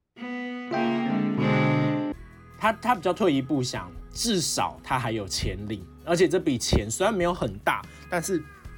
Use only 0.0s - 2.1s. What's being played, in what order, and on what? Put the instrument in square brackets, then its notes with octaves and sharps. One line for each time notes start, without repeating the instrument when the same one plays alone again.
[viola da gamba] B3
[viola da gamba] C#3 A#3 [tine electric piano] F4 E5 G5
[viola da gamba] D3 [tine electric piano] G#3 C4
[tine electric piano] B2 D3 [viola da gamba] G#3 C4 D4